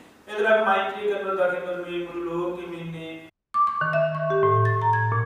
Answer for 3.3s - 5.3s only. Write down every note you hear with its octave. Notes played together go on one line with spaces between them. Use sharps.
D6
C#6
D#3
E5
C#6
G4
A2
A6
A#5
G#6
A#2